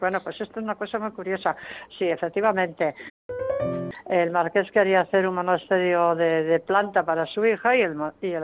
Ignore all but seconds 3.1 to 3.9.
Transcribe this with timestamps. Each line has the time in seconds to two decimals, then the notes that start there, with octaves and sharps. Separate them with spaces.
3.29 B4
3.39 C5
3.50 C#5
3.60 C3 F3 D5